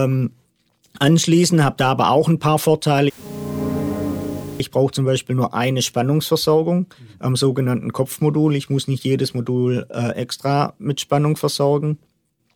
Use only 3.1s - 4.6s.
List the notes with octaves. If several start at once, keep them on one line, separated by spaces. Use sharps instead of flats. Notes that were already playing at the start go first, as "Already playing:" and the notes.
G1 F2 D3 G#3 C4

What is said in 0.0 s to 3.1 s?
Ähm, anschließen, habe da aber auch ein paar Vorteile.